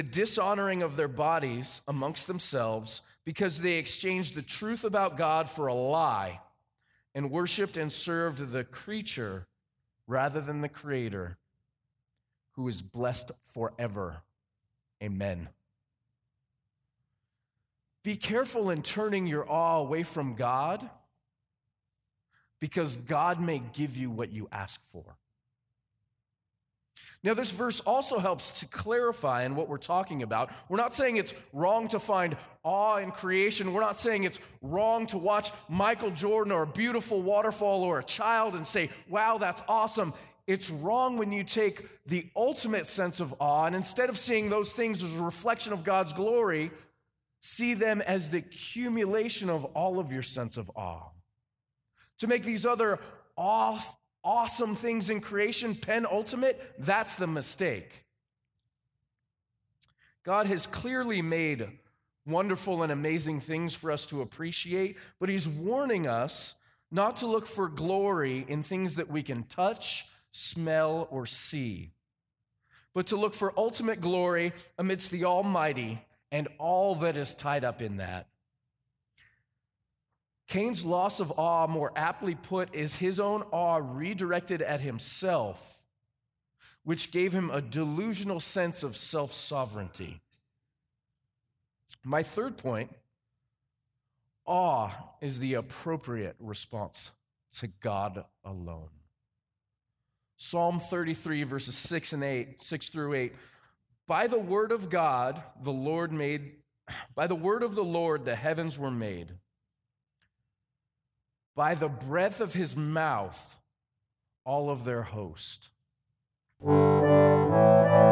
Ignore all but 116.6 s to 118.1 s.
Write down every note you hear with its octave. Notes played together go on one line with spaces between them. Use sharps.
G2 D3
G2 D3 D5
A2 E3
A2 E3 D5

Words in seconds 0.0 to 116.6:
dishonoring of their bodies amongst themselves, because they exchanged the truth about God for a lie and worshiped and served the creature rather than the creator, who is blessed forever. Amen. Be careful in turning your awe away from God because God may give you what you ask for. Now, this verse also helps to clarify in what we're talking about. We're not saying it's wrong to find awe in creation. We're not saying it's wrong to watch Michael Jordan or a beautiful waterfall or a child and say, wow, that's awesome. It's wrong when you take the ultimate sense of awe and instead of seeing those things as a reflection of God's glory, see them as the accumulation of all of your sense of awe. To make these other awe awesome things in creation, penultimate, that's the mistake. God has clearly made wonderful and amazing things for us to appreciate, but He's warning us not to look for glory in things that we can touch, smell, or see, but to look for ultimate glory amidst the Almighty and all that is tied up in that. Cain's loss of awe, more aptly put, is his own awe redirected at himself, which gave him a delusional sense of self sovereignty. My third point awe is the appropriate response to God alone. Psalm 33, verses 6 and 8, 6 through 8. By the word of God, the Lord made, by the word of the Lord, the heavens were made by the breath of his mouth all of their host.